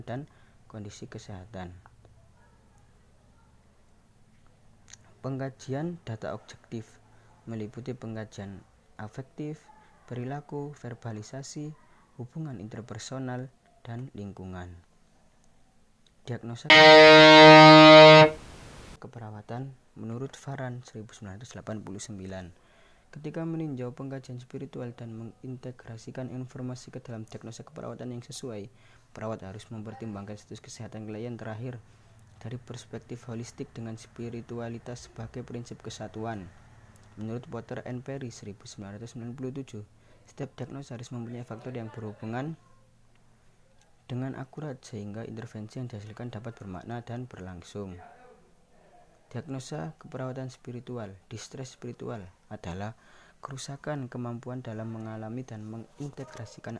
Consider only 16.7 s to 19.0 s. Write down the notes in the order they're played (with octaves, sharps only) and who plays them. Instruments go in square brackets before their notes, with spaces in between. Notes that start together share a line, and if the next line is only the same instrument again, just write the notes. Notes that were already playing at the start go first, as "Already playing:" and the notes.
Already playing: [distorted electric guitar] D#3